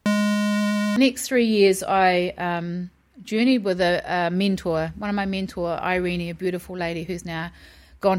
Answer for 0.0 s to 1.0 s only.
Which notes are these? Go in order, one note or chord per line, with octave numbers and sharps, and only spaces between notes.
G#3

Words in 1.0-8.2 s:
next three years, I um, journeyed with a, a mentor, one of my mentor, Irene, a beautiful lady who's now gone